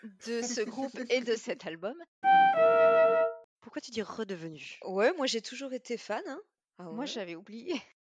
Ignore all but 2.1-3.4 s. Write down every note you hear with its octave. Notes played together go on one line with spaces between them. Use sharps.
G5
A#4 E5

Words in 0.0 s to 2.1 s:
de ce groupe et de cet album.